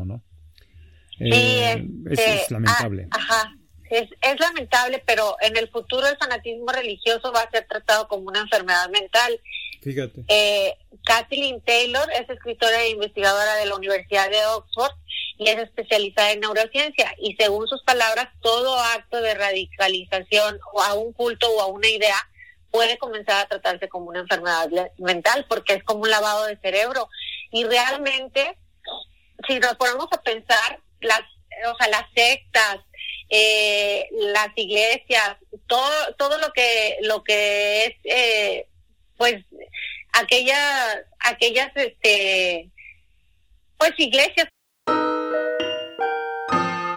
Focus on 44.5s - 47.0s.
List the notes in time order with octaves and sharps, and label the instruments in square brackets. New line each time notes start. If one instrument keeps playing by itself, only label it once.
[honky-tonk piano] D#4 E6 [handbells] A4 B4
[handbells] B4 D#5
[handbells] E4 [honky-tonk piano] F7
[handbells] A#4 G5 G6
[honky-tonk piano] F3 D#6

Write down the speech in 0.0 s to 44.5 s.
¿no? Sí, eh, es, es, lamentable. Ah, ajá, es, es lamentable, pero en el futuro el fanatismo religioso va a ser tratado como una enfermedad mental. Fíjate. Eh, Kathleen Taylor es escritora e investigadora de la Universidad de Oxford y es especializada en neurociencia. Y según sus palabras, todo acto de radicalización o a un culto o a una idea puede comenzar a tratarse como una enfermedad mental porque es como un lavado de cerebro. Y realmente, si nos ponemos a pensar, las, o sea, las sectas, eh, las iglesias, todo, todo lo que, lo que es, eh, pues, aquellas, aquellas, este, pues iglesias